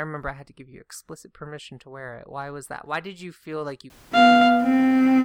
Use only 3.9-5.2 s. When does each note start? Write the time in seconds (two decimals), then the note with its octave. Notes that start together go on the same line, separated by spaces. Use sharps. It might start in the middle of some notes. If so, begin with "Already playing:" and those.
4.14 B3 F5
4.63 C4